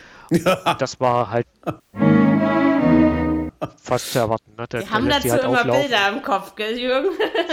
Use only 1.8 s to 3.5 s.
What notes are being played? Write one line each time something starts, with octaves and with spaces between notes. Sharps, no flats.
G#2 D#3 A#3 C#4
C#4 E4
D#2 C#3 E3 B3 D#4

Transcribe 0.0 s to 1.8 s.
Ja. Das war halt